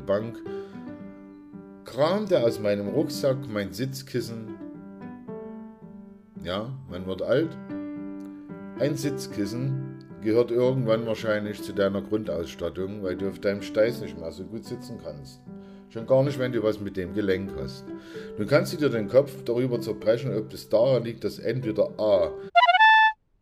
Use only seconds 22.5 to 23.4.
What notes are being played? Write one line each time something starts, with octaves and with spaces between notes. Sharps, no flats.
F5
B5
F5
F#5
A5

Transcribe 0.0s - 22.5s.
Bank, kramte aus meinem Rucksack mein Sitzkissen. Ja, man wird alt. Ein Sitzkissen gehört irgendwann wahrscheinlich zu deiner Grundausstattung, weil du auf deinem Steiß nicht mehr so gut sitzen kannst. Schon gar nicht, wenn du was mit dem Gelenk hast. Nun kannst du dir den Kopf darüber zerbrechen, ob das daran liegt, dass entweder A.